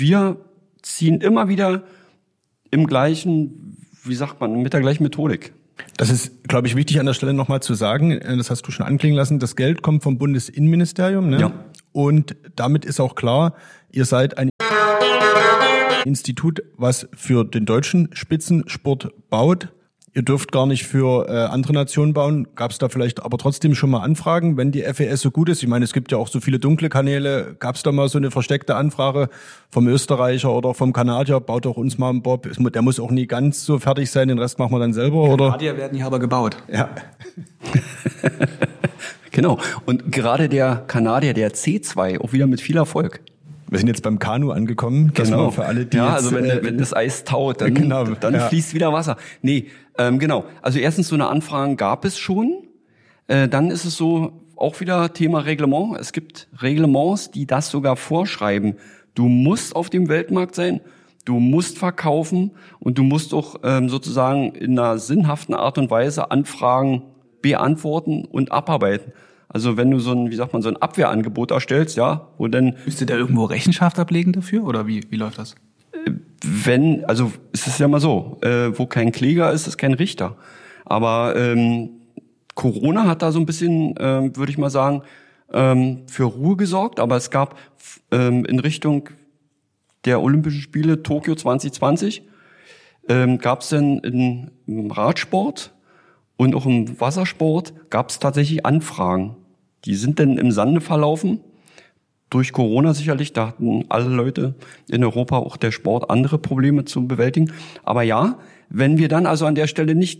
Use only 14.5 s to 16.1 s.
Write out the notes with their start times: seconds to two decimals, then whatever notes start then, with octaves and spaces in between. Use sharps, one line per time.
14.60 A3
14.71 G#3
15.01 B3
15.20 G#3
15.35 G#3
15.40 A3
15.60 C4
15.90 B3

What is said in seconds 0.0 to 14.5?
wir ziehen immer wieder im gleichen, wie sagt man, mit der gleichen Methodik. Das ist, glaube ich, wichtig an der Stelle nochmal zu sagen. Das hast du schon anklingen lassen. Das Geld kommt vom Bundesinnenministerium. Ne? Ja. Und damit ist auch klar, ihr seid ein